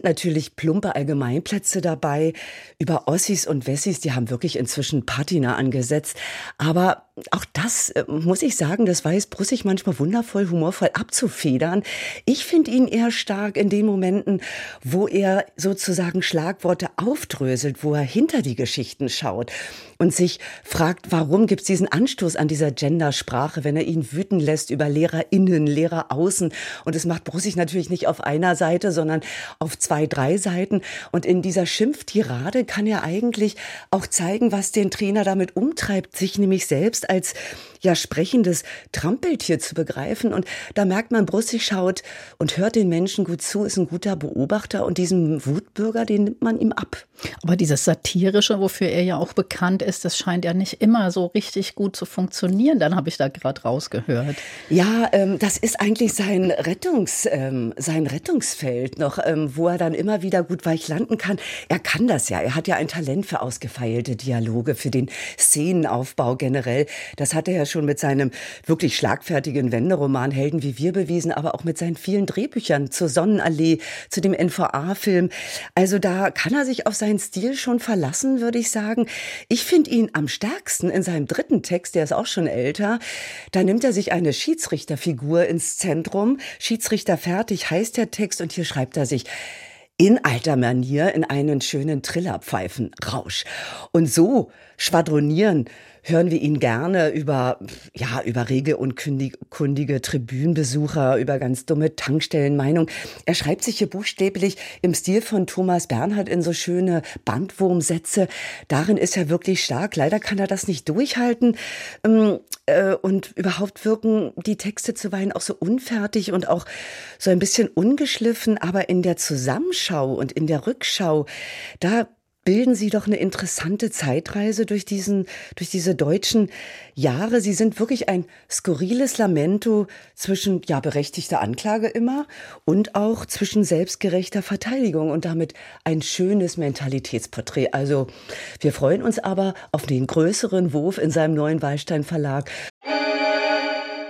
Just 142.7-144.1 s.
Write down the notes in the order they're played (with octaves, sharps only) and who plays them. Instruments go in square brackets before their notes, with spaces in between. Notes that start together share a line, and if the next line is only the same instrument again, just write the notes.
[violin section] C#4 D4 G#4 D#5 F#6 D7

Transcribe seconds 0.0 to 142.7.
natürlich plumpe Allgemeinplätze dabei über Ossis und Wessis, die haben wirklich inzwischen Patina angesetzt. Aber auch das äh, muss ich sagen, das weiß Brussig manchmal wundervoll, humorvoll abzufedern. Ich finde ihn eher stark in den Momenten, wo er sozusagen Schlagworte aufdröselt, wo er hinter die Geschichten schaut und sich fragt, warum gibt es diesen Anstoß an dieser Gendersprache, wenn er ihn wüten lässt über LehrerInnen, Lehrer außen. Und es macht Brussig natürlich nicht auf einer Seite, sondern auf zwei, drei Seiten. Und in dieser Schimpftirade kann er eigentlich auch zeigen, was den Trainer damit umtreibt, sich nämlich selbst als ja sprechendes Trampeltier zu begreifen. Und da merkt man, Brussig schaut und hört den Menschen gut zu, ist ein guter Beobachter und diesen Wutbürger, den nimmt man ihm ab. Aber dieses Satirische, wofür er ja auch bekannt ist, das scheint ja nicht immer so richtig gut zu funktionieren. Dann habe ich da gerade rausgehört. Ja, ähm, das ist eigentlich sein Rettungs, ähm, sein Rettungsfeld noch, ähm, wo er dann immer wieder gut weich landen kann. Er kann das ja. Er hat ja ein Talent für ausgefeilte Dialoge, für den Szenenaufbau generell. Das hat er ja schon mit seinem wirklich schlagfertigen Wenderoman Helden wie wir bewiesen, aber auch mit seinen vielen Drehbüchern zur Sonnenallee, zu dem NVA-Film. Also da kann er sich auf seinen Stil schon verlassen, würde ich sagen. Ich finde ihn am stärksten in seinem dritten Text, der ist auch schon älter. Da nimmt er sich eine Schiedsrichterfigur ins Zentrum. Schiedsrichter fertig heißt der Text und hier schreibt er sich, in alter Manier in einen schönen Trillerpfeifenrausch. Und so schwadronieren hören wir ihn gerne über, ja, über regelunkundige Tribünenbesucher, über ganz dumme Tankstellenmeinung. Er schreibt sich hier buchstäblich im Stil von Thomas Bernhard in so schöne Bandwurmsätze. Darin ist er wirklich stark. Leider kann er das nicht durchhalten. Ähm, äh, und überhaupt wirken die Texte zuweilen auch so unfertig und auch so ein bisschen ungeschliffen. Aber in der Zusammenschau und in der Rückschau, da bilden Sie doch eine interessante Zeitreise durch diesen, durch diese deutschen Jahre. Sie sind wirklich ein skurriles Lamento zwischen, ja, berechtigter Anklage immer und auch zwischen selbstgerechter Verteidigung und damit ein schönes Mentalitätsporträt. Also, wir freuen uns aber auf den größeren Wurf in seinem neuen Wallstein Verlag,